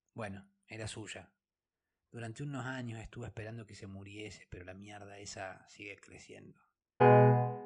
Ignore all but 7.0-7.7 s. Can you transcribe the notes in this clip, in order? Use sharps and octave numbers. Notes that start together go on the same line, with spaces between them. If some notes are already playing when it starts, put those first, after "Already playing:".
Already playing: B2 G#3